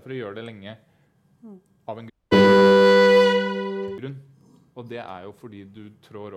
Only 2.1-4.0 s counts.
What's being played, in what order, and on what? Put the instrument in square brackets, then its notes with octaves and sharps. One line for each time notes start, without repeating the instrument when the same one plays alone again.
[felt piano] G3 [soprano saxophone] B4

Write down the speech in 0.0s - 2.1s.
for å gjøre det lenge mm. av en